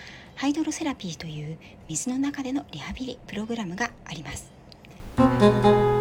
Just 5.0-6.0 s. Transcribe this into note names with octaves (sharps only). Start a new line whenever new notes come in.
B2 C4
G#3
G#3 G#4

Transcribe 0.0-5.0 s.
ハイドロセラピーという水の中でのリハビリプログラムがあります。